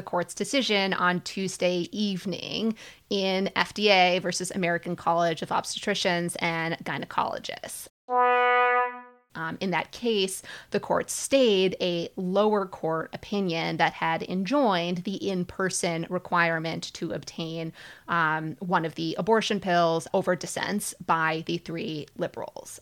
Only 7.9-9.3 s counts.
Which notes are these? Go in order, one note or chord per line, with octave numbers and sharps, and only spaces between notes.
B3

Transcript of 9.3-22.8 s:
Um, in that case, the court stayed a lower court opinion that had enjoined the in person requirement to obtain um, one of the abortion pills over dissents by the three liberals.